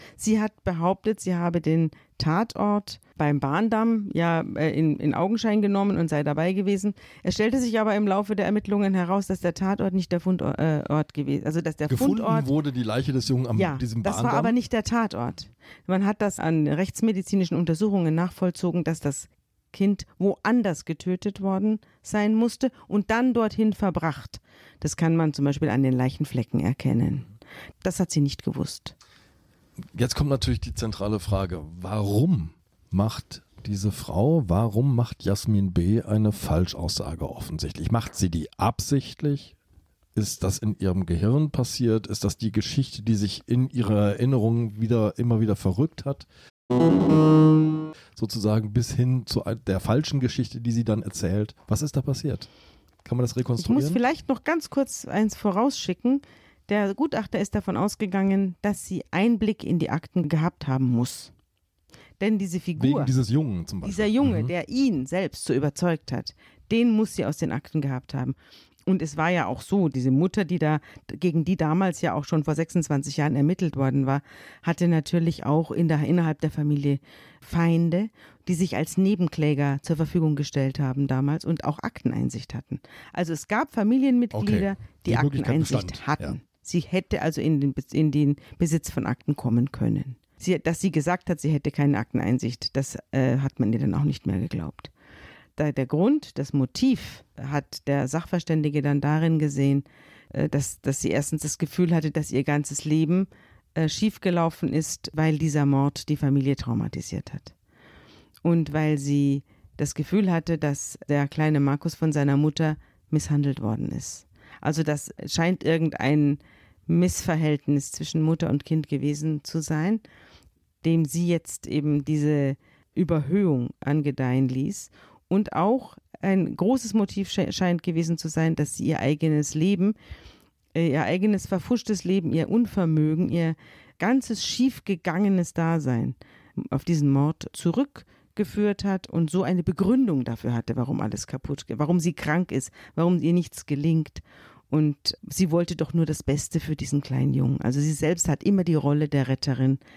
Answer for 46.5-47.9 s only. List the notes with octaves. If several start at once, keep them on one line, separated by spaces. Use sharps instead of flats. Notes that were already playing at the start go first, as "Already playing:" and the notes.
B2
E3
F#2
G2
D#3